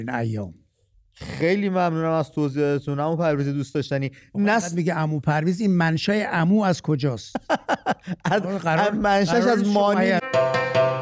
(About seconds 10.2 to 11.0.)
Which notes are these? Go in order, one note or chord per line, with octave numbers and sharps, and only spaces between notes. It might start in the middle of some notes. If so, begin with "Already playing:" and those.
Already playing: C4
C3
C4
C3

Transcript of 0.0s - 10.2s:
این ایام. خیلی ممنونم از توضیحاتتون. امو پرویز دوست داشتنی. نس میگه امو پرویز این منشای امو از کجاست؟ از منشاش از مانی